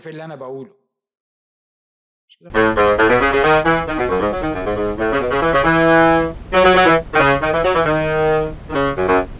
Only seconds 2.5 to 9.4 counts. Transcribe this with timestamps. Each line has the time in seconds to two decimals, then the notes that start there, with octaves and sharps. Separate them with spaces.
2.54 A2
2.76 G#2
2.99 A2
3.10 B2
3.20 C#3
3.31 C#3
3.42 D#3
3.65 E3
3.87 D#3
3.98 B2
4.09 F#2
4.20 G#2
4.31 F#3
4.42 D#3
4.53 F#2
4.64 G#2
4.76 G#2
4.98 A2
5.12 C#3
5.20 B2
5.30 C#3
5.42 E3
5.53 C#3
5.64 E3
6.53 F#3
6.64 F#3
6.75 F#3
6.86 E3
7.14 D#3
7.19 C#3
7.42 D#3
7.52 E3
7.64 F#3
7.74 E3
7.85 D#3
8.70 D#3
8.73 C#3
8.96 F#2
9.07 F#2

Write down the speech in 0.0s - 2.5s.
في اللي أنا بقوله. مش كده